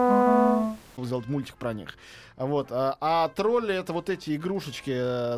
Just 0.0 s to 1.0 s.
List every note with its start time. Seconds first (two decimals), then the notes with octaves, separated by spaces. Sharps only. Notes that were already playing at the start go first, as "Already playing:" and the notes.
Already playing: B3
0.09 G#3
0.26 A3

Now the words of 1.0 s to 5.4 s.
было сделать мультик про них. Вот. А, а тролли это вот эти игрушечки, э,